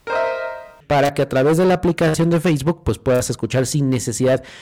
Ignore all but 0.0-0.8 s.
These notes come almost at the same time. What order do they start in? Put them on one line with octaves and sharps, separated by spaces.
A#4 C5 D#5 E5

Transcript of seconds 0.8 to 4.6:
para que a través de la aplicación de Facebook pues puedas escuchar sin necesidad